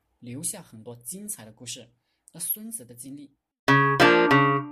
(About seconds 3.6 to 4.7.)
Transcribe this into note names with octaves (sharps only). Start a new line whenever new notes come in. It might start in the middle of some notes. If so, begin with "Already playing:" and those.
C#3
F3 A#3 D4
C#3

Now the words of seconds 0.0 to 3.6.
留下很多精彩的故事，而孙子的经历